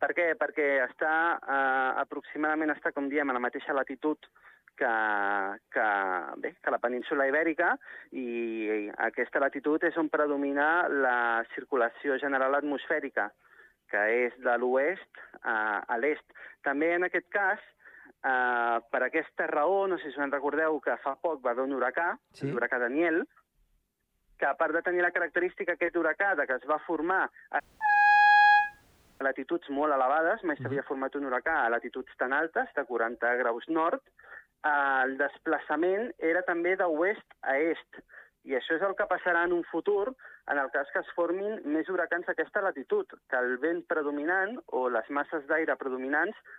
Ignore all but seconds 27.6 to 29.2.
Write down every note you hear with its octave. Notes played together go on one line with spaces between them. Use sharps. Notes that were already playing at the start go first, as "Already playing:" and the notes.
G#5